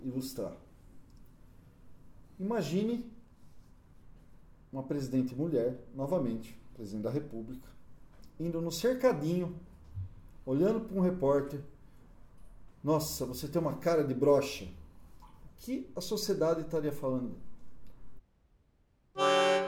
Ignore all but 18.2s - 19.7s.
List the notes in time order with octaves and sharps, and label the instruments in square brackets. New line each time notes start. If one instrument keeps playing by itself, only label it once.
[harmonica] D3 F#3 G4 [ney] C#5